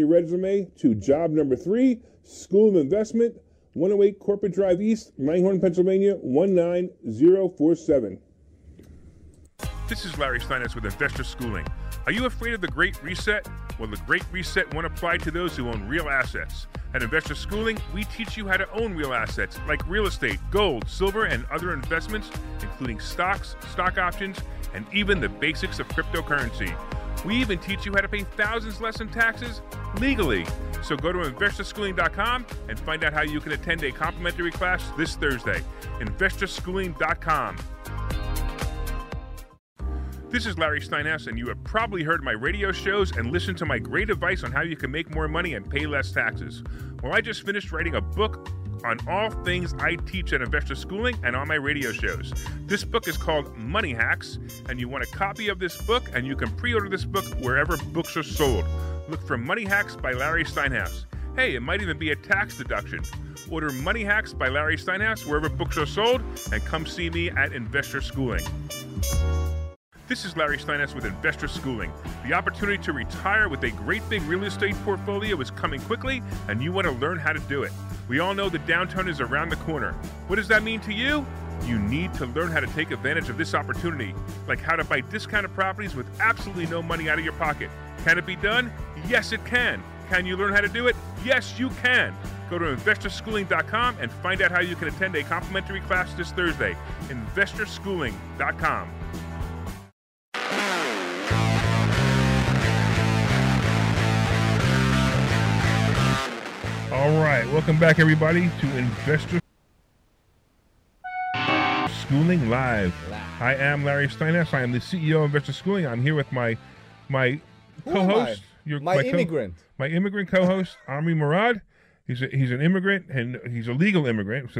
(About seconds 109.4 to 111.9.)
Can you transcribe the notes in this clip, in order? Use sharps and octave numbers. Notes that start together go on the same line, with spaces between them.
F#5
C3 D4
D#4 G4 C#5